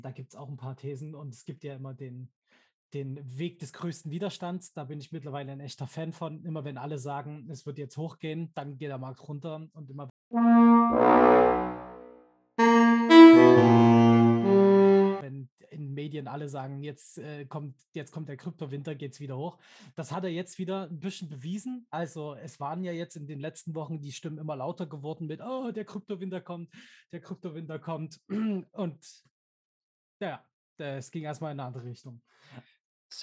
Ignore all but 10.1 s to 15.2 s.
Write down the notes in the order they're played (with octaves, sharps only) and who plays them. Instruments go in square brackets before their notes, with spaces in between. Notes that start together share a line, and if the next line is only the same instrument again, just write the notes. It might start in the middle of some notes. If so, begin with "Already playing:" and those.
[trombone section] A#3
B1
[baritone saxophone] A#3
E4
B2
A#2
G3